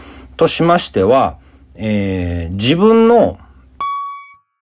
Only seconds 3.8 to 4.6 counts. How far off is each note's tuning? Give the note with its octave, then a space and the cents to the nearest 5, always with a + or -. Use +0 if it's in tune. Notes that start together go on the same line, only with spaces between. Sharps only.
C#6 +25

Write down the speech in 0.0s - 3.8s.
としましては、えー、自分の